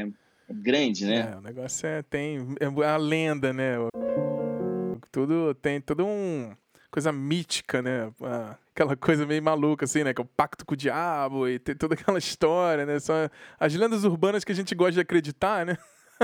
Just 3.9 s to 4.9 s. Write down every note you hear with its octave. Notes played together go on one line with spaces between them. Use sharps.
A#3 C5
C#5
C5
D3
A#3
F#3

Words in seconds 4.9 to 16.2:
Tudo tem todo um coisa mítica, né? Aquela coisa meio maluca, assim, né? Que é o pacto com o diabo e tem toda aquela história, né? São as lendas urbanas que a gente gosta de acreditar, né?